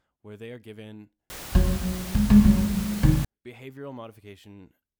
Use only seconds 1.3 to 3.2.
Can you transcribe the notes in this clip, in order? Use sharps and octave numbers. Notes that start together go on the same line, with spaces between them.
F#3
G#3
G#3
F#3
D#3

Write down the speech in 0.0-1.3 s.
where they are given